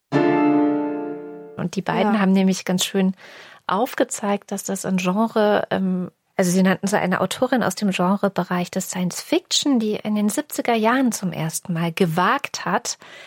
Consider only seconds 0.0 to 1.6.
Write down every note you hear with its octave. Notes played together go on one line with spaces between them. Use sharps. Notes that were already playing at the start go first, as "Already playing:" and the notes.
D3 F3 G#3 D4 F4 A4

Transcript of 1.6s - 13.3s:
Und die beiden ja. haben nämlich ganz schön aufgezeigt, dass das ein Genre, ähm, also sie nannten so eine Autorin aus dem Genrebereich des Science Fiction, die in den 70er Jahren zum ersten Mal gewagt hat,